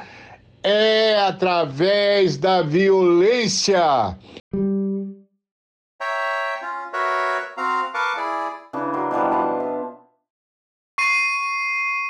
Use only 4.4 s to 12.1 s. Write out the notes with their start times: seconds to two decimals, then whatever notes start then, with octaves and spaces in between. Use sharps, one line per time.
4.53 G3
6.01 C#5 E5 G5 A#5
6.62 C#4 F4
6.93 F#4 A#4 B4 C#5 E5
7.57 C4 F#4 F5 A#5
7.94 A#4 B4 F5 A5 C#6 D6
8.17 E4 G#4 D5
8.73 C#3 E3 D4
8.93 F#3 A#4 C6
9.11 B2 E3 F3 G3
9.31 D4 F4 A5
9.60 E5
10.98 C#6 C7 D#7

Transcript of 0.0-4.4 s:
é através da violência.